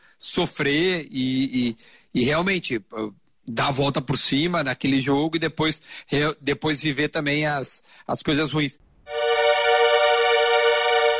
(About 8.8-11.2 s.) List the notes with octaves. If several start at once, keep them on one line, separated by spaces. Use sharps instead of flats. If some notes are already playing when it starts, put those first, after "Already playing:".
A#4 D5 F#5